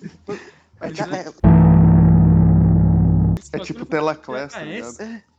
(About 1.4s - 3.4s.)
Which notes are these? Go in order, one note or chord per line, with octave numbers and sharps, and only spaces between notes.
B1 G2 E3 A3